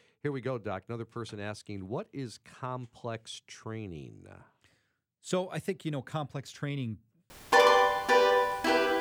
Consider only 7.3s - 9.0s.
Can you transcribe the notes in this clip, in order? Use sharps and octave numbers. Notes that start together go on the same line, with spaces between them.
G4 B4 D5 C6
D6
C6
G4 B4 D5
E4 G4 B4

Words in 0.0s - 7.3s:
Here we go, Doc. Another person asking, what is complex training? So I think, you know, complex training